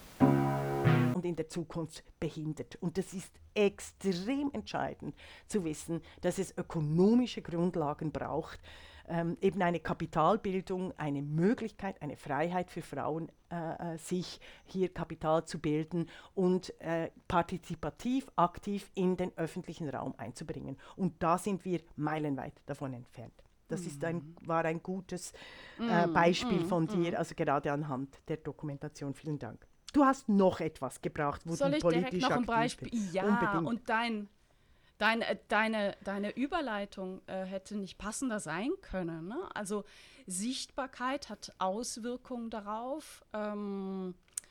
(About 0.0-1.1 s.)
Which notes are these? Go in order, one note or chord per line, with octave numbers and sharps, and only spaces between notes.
C#2 C#3
B2 D#3 B3